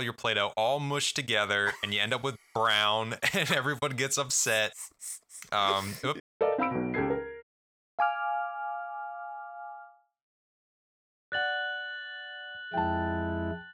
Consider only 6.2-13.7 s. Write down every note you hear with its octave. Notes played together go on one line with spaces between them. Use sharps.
A4 A#4 D5 D#5 F5
C4 F5 B5 E6 D7
B1 B2
C#2 G4 A4 G#6 C7
A#4
F5 G#5 D6 F6
D5 F#5 F#6 A6 F#7
F2 G#3 E4 G5 A5